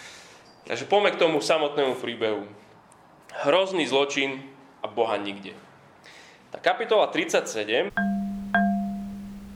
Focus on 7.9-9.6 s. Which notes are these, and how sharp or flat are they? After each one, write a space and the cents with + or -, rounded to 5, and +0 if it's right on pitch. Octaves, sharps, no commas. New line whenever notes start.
G3 +25
G3 +30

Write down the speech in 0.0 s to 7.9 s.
Takže poďme k tomu samotnému príbehu. Hrozný zločin a Boha nikde. Tá kapitola 37